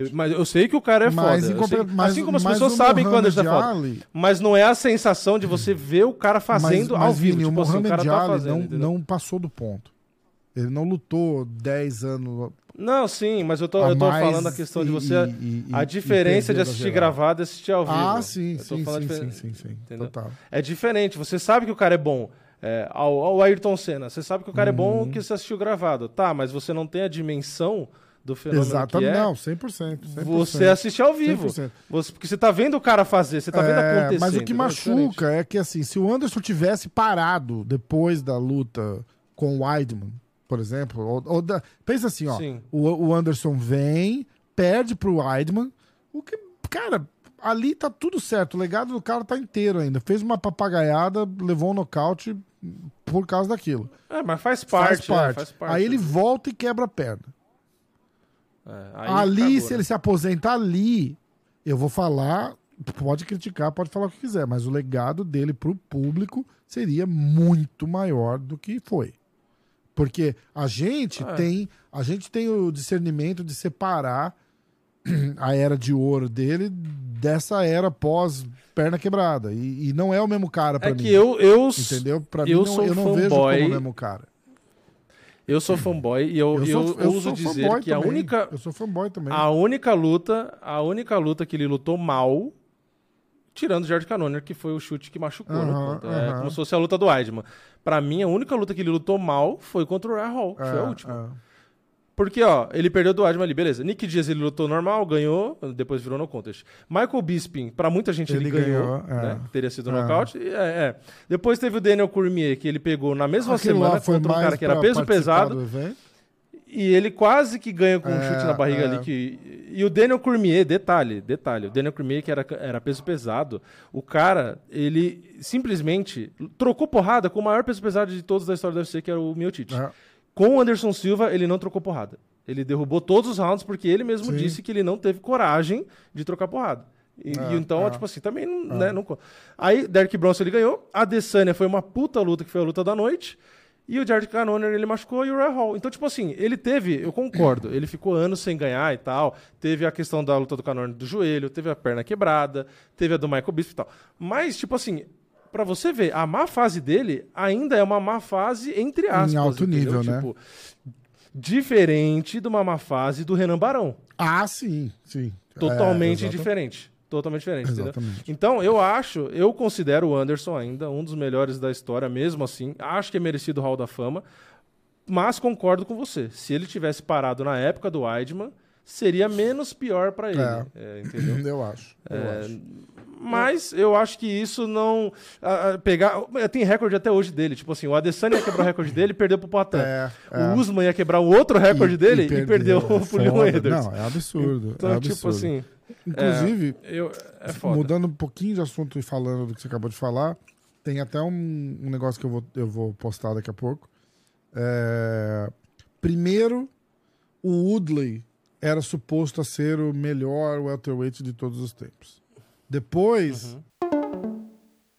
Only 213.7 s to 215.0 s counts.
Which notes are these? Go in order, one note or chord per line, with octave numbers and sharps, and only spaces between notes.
F4
D4
G#4
F#3
A3